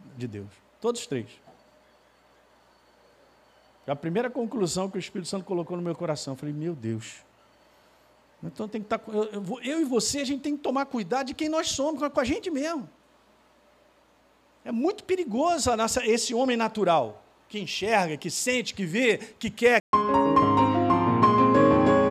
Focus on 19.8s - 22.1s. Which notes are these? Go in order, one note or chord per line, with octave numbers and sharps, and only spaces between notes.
G#3 C6
C#4
A#5
D#3
C6
G#2
C4 A#5
F4
F3 C6
A#2
G#3 C6
C4
D#3 C#5
F2
G#3 C#5